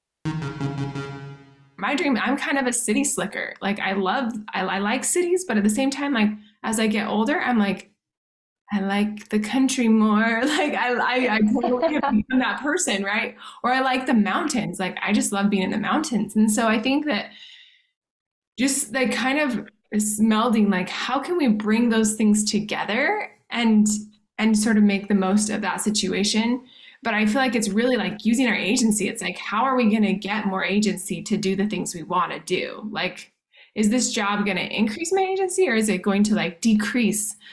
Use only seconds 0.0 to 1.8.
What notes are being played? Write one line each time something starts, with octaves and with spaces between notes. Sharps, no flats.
D#3
C#3
C#3
C#3
C#3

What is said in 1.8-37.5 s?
My dream, I'm kind of a city slicker. Like I love I, I like cities, but at the same time, like as I get older, I'm like, I like the country more. Like I, I, I totally become that person, right? Or I like the mountains. Like I just love being in the mountains. And so I think that just like kind of melding, like how can we bring those things together and and sort of make the most of that situation? But I feel like it's really like using our agency. It's like how are we going to get more agency to do the things we want to do? Like is this job going to increase my agency or is it going to like decrease